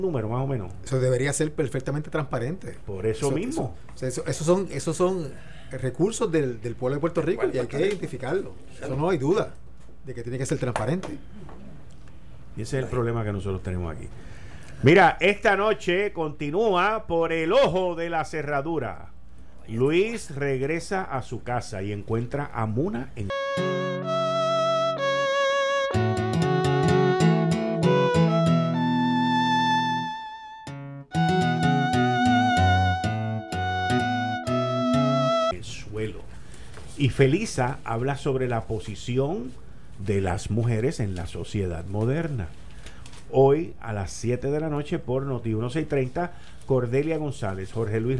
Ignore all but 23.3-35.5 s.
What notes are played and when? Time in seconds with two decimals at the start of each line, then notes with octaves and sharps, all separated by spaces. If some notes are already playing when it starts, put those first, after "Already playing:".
Already playing: C#5
23.57 C#3 F#3
24.05 E5
25.00 C#5
25.94 A2 F#4
26.17 A2
26.33 E3
26.42 C#3 F#4
26.64 C#3
26.83 E3
26.88 C#3 F#3
27.20 E3 A3
27.51 E3 A3
27.83 C#3 F#3 B4
28.14 E3 A3
28.31 E5
28.46 B2 E3
28.78 A5
30.67 C#3
31.14 E3 F#5
31.29 F#3
31.41 B2 E3
31.62 C#3 F#5
31.93 B2
32.25 A2
32.57 F#2
33.04 A2
33.51 F#2 F#5
33.90 B2
34.00 A2
34.46 B2 E5
34.93 C#3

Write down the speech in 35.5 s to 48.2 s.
el suelo. Y Felisa habla sobre la posición de las mujeres en la sociedad moderna. Hoy a las 7 de la noche por Noti 1630, Cordelia González, Jorge Luis